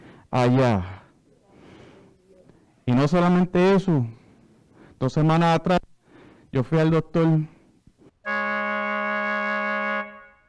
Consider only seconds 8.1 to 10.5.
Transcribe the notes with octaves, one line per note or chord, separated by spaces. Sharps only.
G#3 C#5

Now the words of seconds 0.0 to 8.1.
allá. Y no solamente eso, dos semanas atrás yo fui al doctor